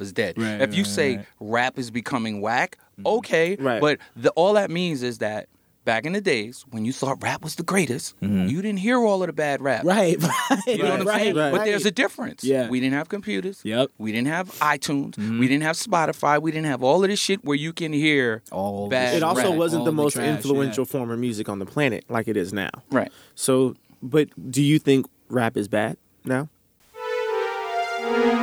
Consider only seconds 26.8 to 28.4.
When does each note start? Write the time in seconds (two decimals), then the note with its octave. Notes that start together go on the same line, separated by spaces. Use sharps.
26.93 A4 B4
27.25 G4 A#4
27.56 F5
27.97 A#3 B3 G#4 A#4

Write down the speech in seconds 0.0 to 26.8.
is dead. Right, if you right, say rap is becoming whack, okay, Right. but the, all that means is that. Back in the days when you thought rap was the greatest, you didn't hear all of the bad rap. Mm-hmm. Right, right. You know what I'm right, right. But there's a difference. Yeah. We didn't have computers. Yep. We didn't have iTunes. We didn't have Spotify. We didn't have all of this shit where you can hear All bad the It also rap. wasn't all the the most trash, influential form of music on the planet like it is now. Right. So, but do you think rap is bad now?